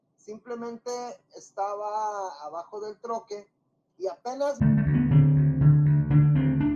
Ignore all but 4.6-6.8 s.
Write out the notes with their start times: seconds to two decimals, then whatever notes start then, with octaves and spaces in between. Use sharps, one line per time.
4.61 D3 A3
4.77 A3
4.86 D2
4.94 B3
5.11 D3 C4
5.36 D2
5.61 D3
5.85 D2
6.10 D3 D4
6.35 D2 C4
6.61 D4